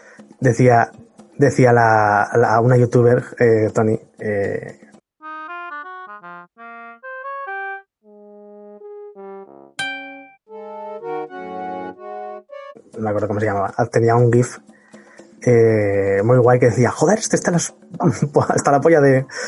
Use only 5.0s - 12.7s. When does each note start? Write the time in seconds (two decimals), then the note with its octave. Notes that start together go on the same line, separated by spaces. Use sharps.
5.23 D#4
5.48 F4
5.71 D4
5.85 F#4
6.08 G#3
6.22 F3
6.58 A#3
7.03 C5
7.23 C#5
7.47 G4
8.04 G#3
8.81 G#4
9.16 G3
9.46 C#2
9.79 C#4 G5
10.49 G#3 A4
11.01 D#3 F#4 A#4
11.29 F#2 A2 C#4 F#4 F#5
11.96 G#3 F#4
12.51 C#5 D5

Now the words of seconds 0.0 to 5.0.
Decía, decía la, la- una youtuber, eh, Tony, eh,